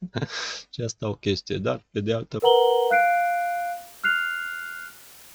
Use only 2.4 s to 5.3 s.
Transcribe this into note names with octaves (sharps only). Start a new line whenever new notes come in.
A#4 B4 F#5 A#5 F#7 G7
F5 F#6 C7 D7
F6 F#6 C7 F7